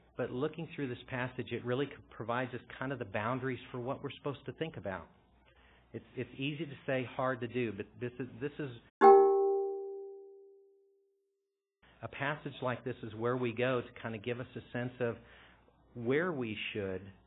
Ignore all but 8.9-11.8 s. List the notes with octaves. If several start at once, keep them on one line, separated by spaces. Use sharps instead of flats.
D#4 G4 A#4 G5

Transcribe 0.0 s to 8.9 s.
but looking through this passage, it really provides us kind of the boundaries for what we're supposed to think about. It's, it's easy to say, hard to do, but this is, this is